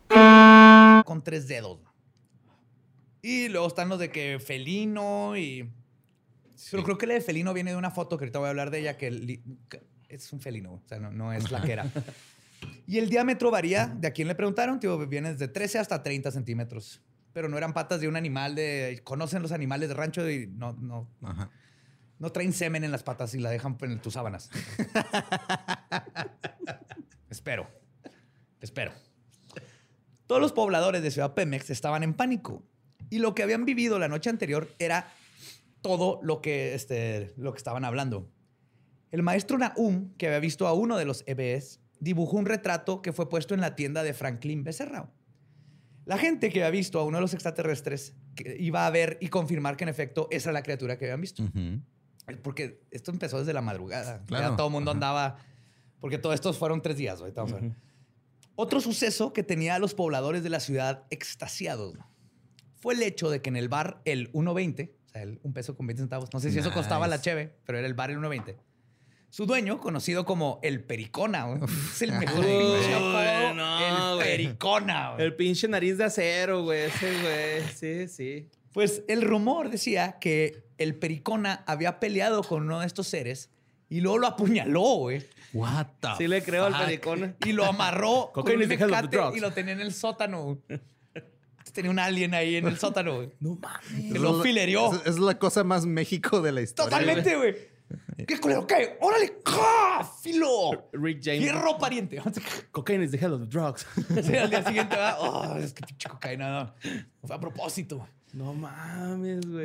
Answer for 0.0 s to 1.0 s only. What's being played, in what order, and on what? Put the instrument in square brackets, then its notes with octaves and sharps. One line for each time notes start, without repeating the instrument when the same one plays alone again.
[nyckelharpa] A3